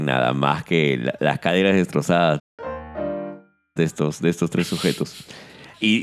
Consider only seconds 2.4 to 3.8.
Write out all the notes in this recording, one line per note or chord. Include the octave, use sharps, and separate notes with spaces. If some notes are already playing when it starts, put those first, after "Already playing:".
A#4
D#2 C5
D#3 G3 D4 F4 D#5